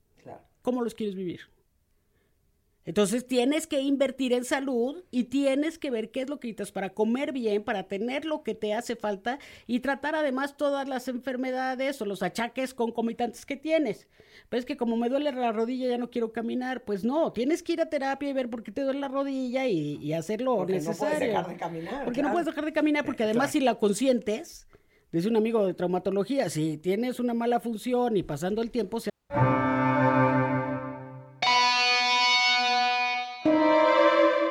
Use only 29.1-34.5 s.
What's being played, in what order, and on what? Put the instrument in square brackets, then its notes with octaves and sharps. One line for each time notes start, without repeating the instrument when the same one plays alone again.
[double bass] C3 D4
[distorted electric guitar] F#5 B5
[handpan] D#4 [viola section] E4 C5 D5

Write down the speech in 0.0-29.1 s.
¿Cómo los quieres vivir? Entonces tienes que invertir en salud y tienes que ver qué es lo que necesitas para comer bien, para tener lo que te hace falta y tratar además todas las enfermedades o los achaques concomitantes que tienes. Pero es que como me duele la rodilla ya no quiero caminar, pues no, tienes que ir a terapia y ver por qué te duele la rodilla y, y hacer lo Porque no puedes necesario. dejar de caminar, Porque claro. no puedes dejar de caminar porque además si la consientes, dice un amigo de traumatología, si tienes una mala función y pasando el tiempo se